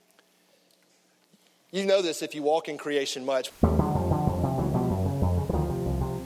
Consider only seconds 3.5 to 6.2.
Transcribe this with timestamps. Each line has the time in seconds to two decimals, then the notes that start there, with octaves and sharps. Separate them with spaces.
3.63 D#2 G3 A3
3.79 D3 F#3 G#3
3.95 F2 F3 G3
4.11 D3
4.27 F2
4.43 C3
4.58 C#2 E3 F#3
4.74 B2 F3 G3
4.90 F#2
5.06 C#3
5.21 F2
5.37 C#3
5.49 E3
5.53 D2 D#3 F3
5.69 C3
5.85 C2
6.01 C3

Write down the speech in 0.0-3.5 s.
You know this if you walk in creation much.